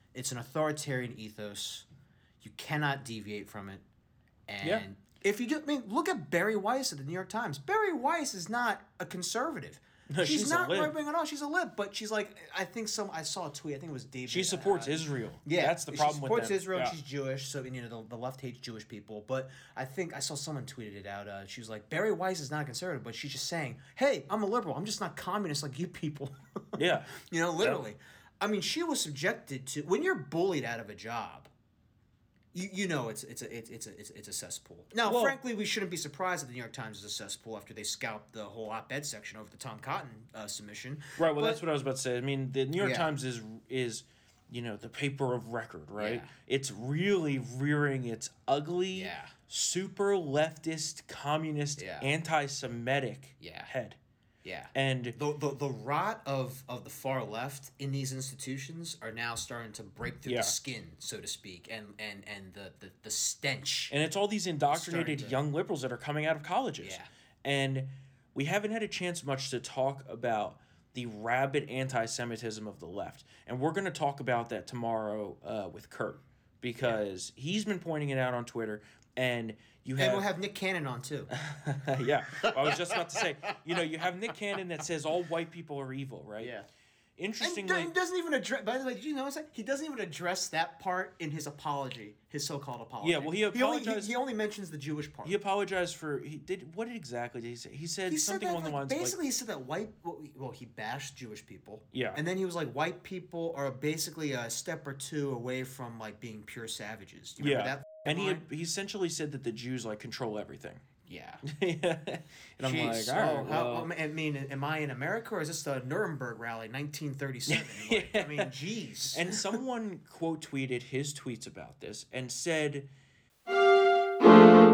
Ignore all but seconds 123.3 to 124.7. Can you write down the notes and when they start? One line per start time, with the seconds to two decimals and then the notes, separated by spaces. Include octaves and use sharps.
123.51 G4 F5
124.21 F3 A3 A#3 D4 F4 G#4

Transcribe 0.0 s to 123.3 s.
It's an authoritarian ethos. You cannot deviate from it. And Yeah. if you do, I mean, look at Bari Weiss at the New York Times. Bari Weiss is not a conservative. No, she's, she's not right wing at all. She's a lib, but she's like I think some. I saw a tweet. I think it was David. she supports uh, israel yeah, that's the she problem supports with them. Israel. Yeah. She's Jewish, so you know the, the left hates Jewish people. But I think I saw someone tweeted it out. Uh, she was like, Bari Weiss is not a conservative, but she's just saying, "Hey, I'm a liberal. I'm just not communist like you people." yeah you know, literally. I mean, she was subjected to when you're bullied out of a job. You, you know it's it's a it's it's a it's, it's a cesspool. Now, Well- frankly, we shouldn't be surprised that the New York Times is a cesspool after they scalped the whole op-ed section over the Tom Cotton uh, submission. Right. Well, But- that's what I was about to say. I mean, the New York Yeah. Times is is you know the paper of record, right? Yeah. It's really rearing its ugly, Yeah. super leftist, communist, Yeah. anti-Semitic Yeah. head, Yeah. and the, the the rot of of the far left in these institutions are now starting to break through Yeah. the skin, so to speak, and and and the the, the stench. and it's all these indoctrinated to- young liberals that are coming out of colleges, Yeah. and we haven't had a chance much to talk about the rabid anti-Semitism of the left, and we're going to talk about that tomorrow uh, with Kurt because he's been pointing it out on Twitter, and you have and we'll have Nick Cannon on too. yeah, I was just about to say, you know, you have Nick Cannon that says all white people are evil, right? And Interestingly, do- doesn't even address. By the way, did you notice that he doesn't even address that part in his apology, his so-called apology? Yeah, well, he he only, he, he only mentions the Jewish part. he apologized for he did what exactly did he say? He said He said something that, along the lines basically like, he said that white well, he- well he bashed Jewish people Yeah. and then he was like white people are basically a step or two away from like being pure savages Do you remember yeah, that and he line? he essentially said that the Jews like control everything. Yeah and I'm Jeez, like, all right, oh, how, I mean, am I in America or is this the Nuremberg rally, 1937? Like, I mean, jeez. and someone quote tweeted his tweets about this and said